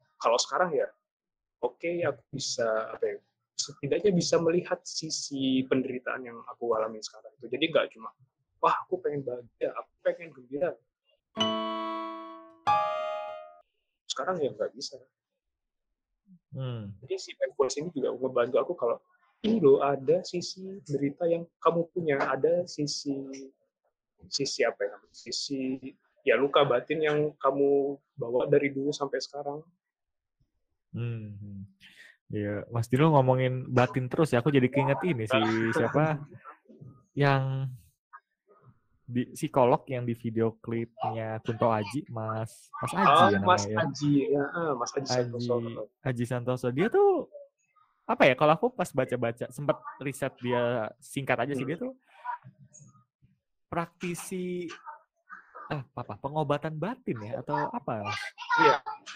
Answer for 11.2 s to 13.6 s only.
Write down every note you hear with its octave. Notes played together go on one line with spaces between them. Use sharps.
A3 E4 C#6 F#7
D#5 F5 G#5 D6